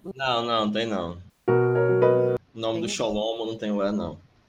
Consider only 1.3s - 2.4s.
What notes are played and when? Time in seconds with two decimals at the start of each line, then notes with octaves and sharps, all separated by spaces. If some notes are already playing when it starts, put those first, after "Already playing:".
1.48 B2 F#4 A#4
1.75 A#4 C#5
1.89 F#3
2.02 B4 D#5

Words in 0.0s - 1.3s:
Não, não, tem não.